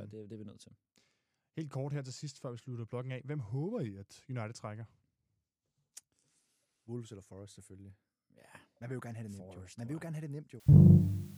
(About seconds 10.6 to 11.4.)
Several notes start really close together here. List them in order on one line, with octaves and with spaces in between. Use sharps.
D3 G2 F3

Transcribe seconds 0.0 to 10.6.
mm. det, det er vi nødt til. Helt kort her til sidst, før vi slutter bloggen af. Hvem håber I, at United trækker? Wolves eller Forest selvfølgelig. Ja, Man vil jo gerne have det nemt, jo. Forest, Man vil jo gerne have det nemt, jo.